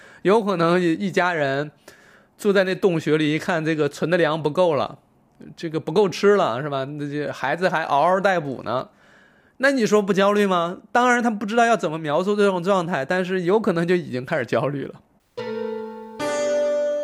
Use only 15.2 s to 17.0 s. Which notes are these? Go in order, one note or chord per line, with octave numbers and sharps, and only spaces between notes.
A3 A#4 B4
B3 D4 G4 G#4